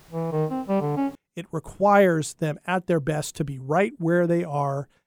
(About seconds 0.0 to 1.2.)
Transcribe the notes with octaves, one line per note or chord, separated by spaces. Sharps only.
E3
D#3
C4
G3
D3
C#4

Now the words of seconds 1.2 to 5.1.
It requires them at their best to be right where they are